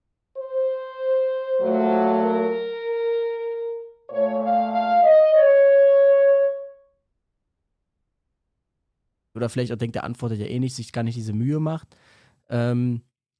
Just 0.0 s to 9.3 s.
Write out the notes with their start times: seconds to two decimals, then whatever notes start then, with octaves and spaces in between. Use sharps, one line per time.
0.36 C5
1.61 A#2 F#3 A3
2.22 A#4
4.09 A#2 A3 C#5
4.41 F5
4.72 F5
5.03 D#5
5.34 C#5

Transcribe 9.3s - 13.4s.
Oder vielleicht auch denkt, der antwortet ja eh nicht, sich gar nicht diese Mühe macht. Ähm,